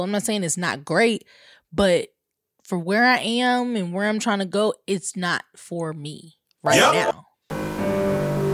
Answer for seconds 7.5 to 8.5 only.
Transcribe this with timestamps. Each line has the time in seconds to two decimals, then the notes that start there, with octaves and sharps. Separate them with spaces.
7.51 G#1
7.79 G2 G3
8.07 G1
8.36 G3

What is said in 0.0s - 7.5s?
I'm not saying it's not great, but for where I am and where I'm trying to go, it's not for me right now.